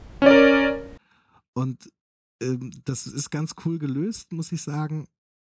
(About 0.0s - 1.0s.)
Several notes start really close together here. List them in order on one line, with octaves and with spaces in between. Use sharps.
C#4 D5 A#4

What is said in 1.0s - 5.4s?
und ähm, das ist ganz cool gelöst, muss ich sagen.